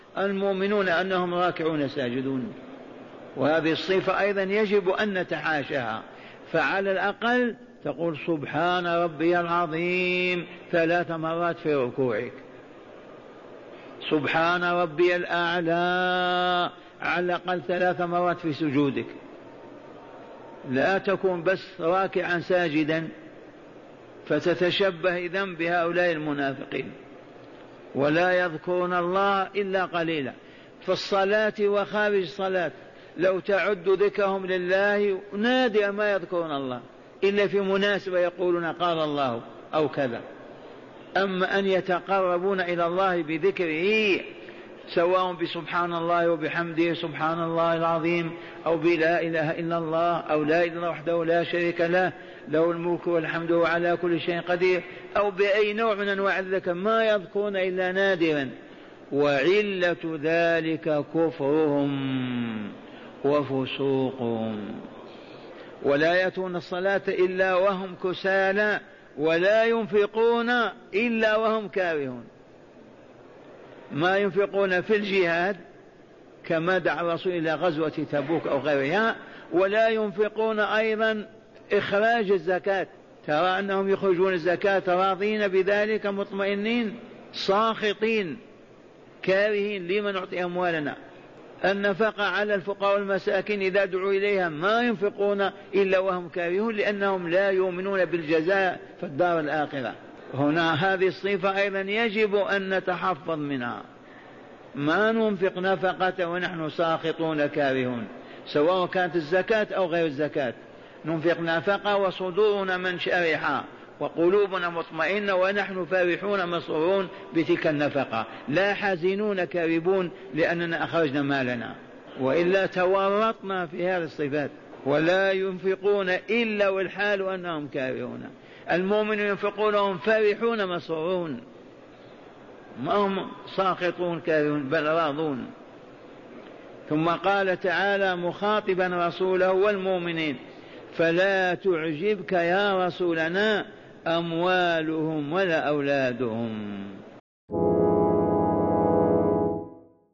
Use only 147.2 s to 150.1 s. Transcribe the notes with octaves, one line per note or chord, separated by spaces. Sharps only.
A#1 F2 G#2 E3 G#4 B4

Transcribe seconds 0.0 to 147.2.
المؤمنون أنهم راكعون ساجدون. وهذه الصفة أيضا يجب أن نتحاشاها. فعلى الأقل تقول سبحان ربي العظيم ثلاث مرات في ركوعك. سبحان ربي الأعلى على الأقل ثلاث مرات في سجودك. لا تكون بس راكعا ساجدا فتتشبه إذا بهؤلاء المنافقين. ولا يذكرون الله إلا قليلا. في الصلاة وخارج الصلاة لو تعد ذكرهم لله نادر ما يذكرون الله. إلا في مناسبة يقولون قال الله أو كذا. أما أن يتقربون إلى الله بذكره سواء بسبحان الله وبحمده سبحان الله العظيم أو بلا إله إلا الله أو لا إله وحده لا شريك له له الملك والحمد على كل شيء قدير أو بأي نوع من أنواع الذكر ما يذكرون إلا نادرا. وعلة ذلك كفرهم وفسوقهم. ولا يأتون الصلاة إلا وهم كسالى ولا ينفقون إلا وهم كارهون. ما ينفقون في الجهاد كما دعا الرسول إلى غزوة تبوك أو غيرها ولا ينفقون أيضا إخراج الزكاة. ترى أنهم يخرجون الزكاة راضين بذلك مطمئنين ساخطين كارهين. لمن نعطي أموالنا؟ النفقة على الفقراء والمساكين إذا دعوا إليها ما ينفقون إلا وهم كارهون لأنهم لا يؤمنون بالجزاء في الدار الآخرة. هنا هذه الصفة أيضا يجب أن نتحفظ منها. ما ننفق نفقة ونحن ساخطون كارهون سواء كانت الزكاة أو غير الزكاة. ننفق نفقة وصدورنا من شرحا وقلوبنا مطمئنة ونحن فرحون مسرورون بتلك النفقة. لا حزينون كاربون لأننا أخرجنا مالنا. وإلا تورطنا في هذه الصفات. ولا ينفقون إلا والحال أنهم كارهون. المؤمن ينفقون وهم فرحون مسرورون ما هم ساقطون كارهون بل راضون. ثم قال تعالى مخاطبا رسوله والمؤمنين فلا تعجبك يا رسولنا أموالهم ولا أولادهم.